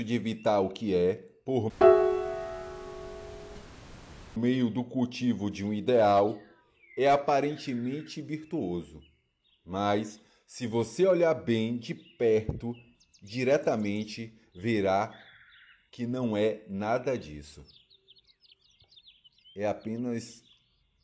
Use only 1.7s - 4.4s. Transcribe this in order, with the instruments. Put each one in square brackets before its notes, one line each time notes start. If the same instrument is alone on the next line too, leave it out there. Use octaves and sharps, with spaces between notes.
[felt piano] F#4 G#4 E5